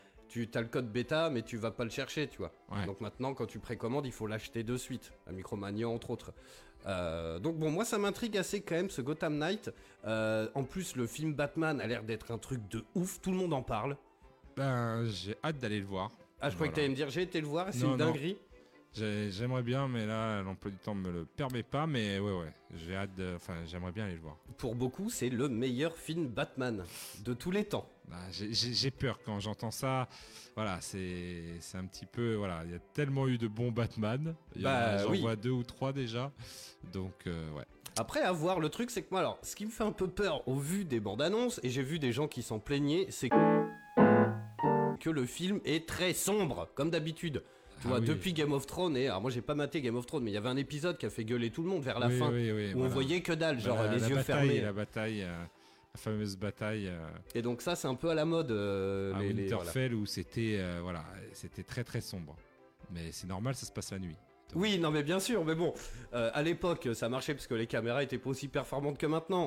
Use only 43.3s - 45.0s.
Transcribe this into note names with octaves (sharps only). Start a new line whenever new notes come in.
E3 A3 D4 G#5
A2 F3 G#3 B3
A#5
D3 G3 A#3 D4 A5